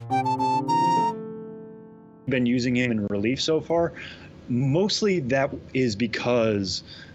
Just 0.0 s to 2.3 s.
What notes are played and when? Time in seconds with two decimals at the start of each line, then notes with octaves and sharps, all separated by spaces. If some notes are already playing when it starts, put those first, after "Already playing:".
Already playing: A#2
0.10 C3 G5
0.24 A5
0.38 C3 A5
0.53 D3
0.68 E3 A#5
0.82 F3
0.97 A3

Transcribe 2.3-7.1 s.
been using him in relief so far. Mostly that is because